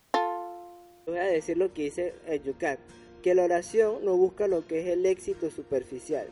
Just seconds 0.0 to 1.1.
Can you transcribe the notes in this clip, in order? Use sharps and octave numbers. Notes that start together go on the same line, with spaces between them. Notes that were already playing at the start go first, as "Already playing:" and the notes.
F4 A4